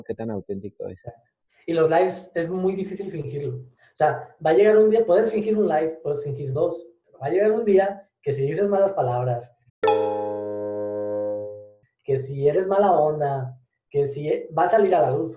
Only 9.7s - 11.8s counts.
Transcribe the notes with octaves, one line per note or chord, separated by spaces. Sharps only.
G#2 A4 G#5